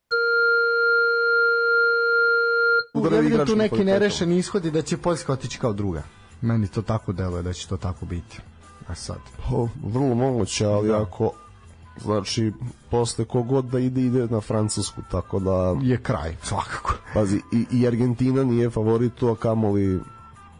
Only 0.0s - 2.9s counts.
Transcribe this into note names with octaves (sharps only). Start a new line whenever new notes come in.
A#4 F6